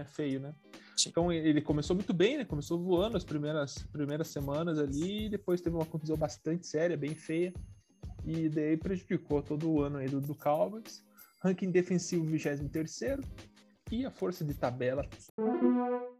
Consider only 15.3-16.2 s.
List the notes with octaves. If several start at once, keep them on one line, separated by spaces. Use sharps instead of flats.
A3
B3
F4
B3